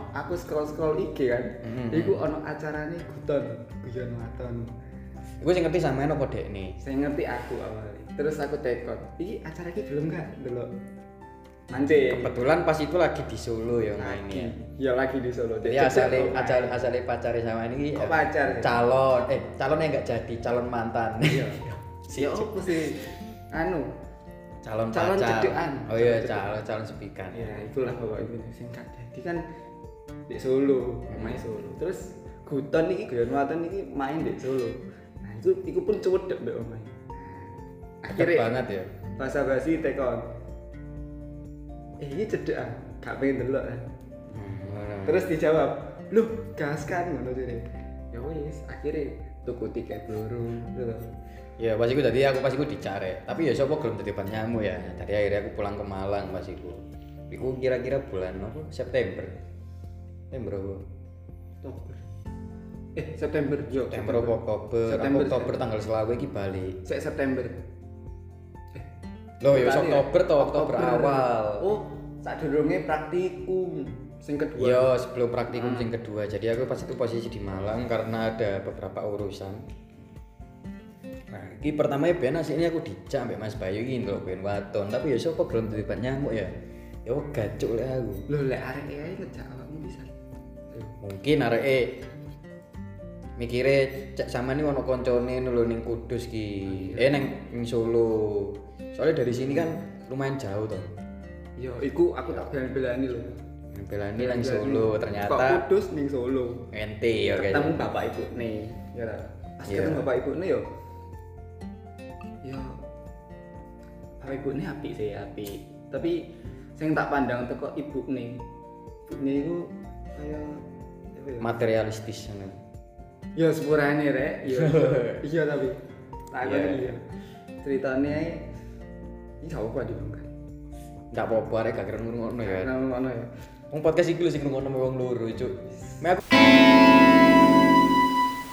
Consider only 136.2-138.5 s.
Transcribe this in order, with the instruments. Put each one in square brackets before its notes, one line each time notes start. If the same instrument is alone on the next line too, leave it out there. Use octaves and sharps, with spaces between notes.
[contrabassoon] F#1 [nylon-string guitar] C4 C#4 [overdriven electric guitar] E4 A4 [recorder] B5